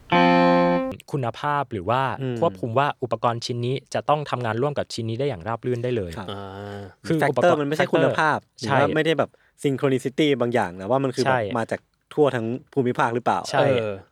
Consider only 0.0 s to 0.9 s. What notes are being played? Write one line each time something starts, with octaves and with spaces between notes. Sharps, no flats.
F3 C4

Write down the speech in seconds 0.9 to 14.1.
คุณภาพหรือว่าอืมควบคุมว่าอุปกรณ์ชิ้นนี้จะต้องทำงานร่วมกับชิ้นนี้ได้อย่างราบรื่นได้เลยครับอ่าคือแฟกอุปเตอกรร์ณ์มันไม่ใช่ factor คุณภาพหรือใช่ว่าไม่ได้แบบ ซิงโครนิซิตี้บางอย่างนะว่ามันคือแบบใช่มาจากทั่วทั้งภูมิภาคหรือเปล่าใช่เออ